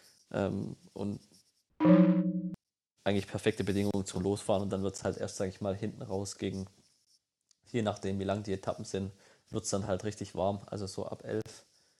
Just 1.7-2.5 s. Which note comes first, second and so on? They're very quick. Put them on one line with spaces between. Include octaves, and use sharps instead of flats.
D#4 F3 F#3 E4